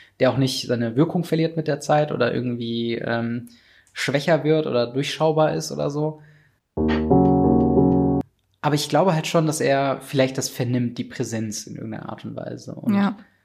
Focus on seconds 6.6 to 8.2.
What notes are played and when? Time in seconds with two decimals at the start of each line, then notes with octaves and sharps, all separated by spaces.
6.77 D#2
7.10 C#3 F#3
7.44 D#2
7.76 C#3 F#3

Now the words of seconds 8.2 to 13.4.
Aber ich glaube halt schon, dass er vielleicht das vernimmt, die Präsenz in irgendeiner Art und Weise. Und ja.